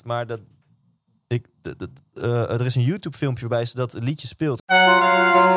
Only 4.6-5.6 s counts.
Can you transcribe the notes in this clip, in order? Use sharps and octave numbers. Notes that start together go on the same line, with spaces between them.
F#3 F#5
F4
F#3 F5
F4
F#3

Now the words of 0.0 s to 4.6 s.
Maar dat, ik, eh, er is een YouTube filmpje waarbij ze dat liedje speelt.